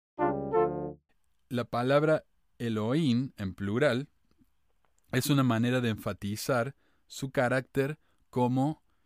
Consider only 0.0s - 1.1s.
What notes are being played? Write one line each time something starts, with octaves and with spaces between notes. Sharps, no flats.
C#2 C#3 G3 D4 F4
D2 D3 F3 F4 A4